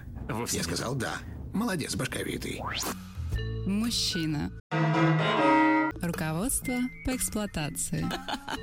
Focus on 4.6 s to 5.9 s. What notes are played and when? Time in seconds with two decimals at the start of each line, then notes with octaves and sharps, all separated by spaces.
4.71 D#3 A3
4.94 D#3
5.19 A2 G#3 A3
5.37 C#3 D#4 G#4